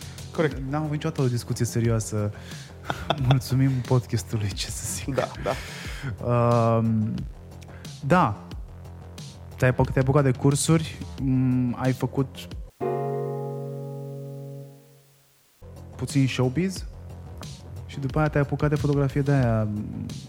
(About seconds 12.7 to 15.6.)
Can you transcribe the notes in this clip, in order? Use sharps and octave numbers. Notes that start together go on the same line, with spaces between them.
C#3 A#3 F4 F#4 G#4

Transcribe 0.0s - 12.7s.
corect. N-am avut niciodată o discuție serioasă. Mulțumim podcastului, ce să zic. Da, da. Uh, da, te-ai, apuc- te-ai apucat de cursuri, m, ai făcut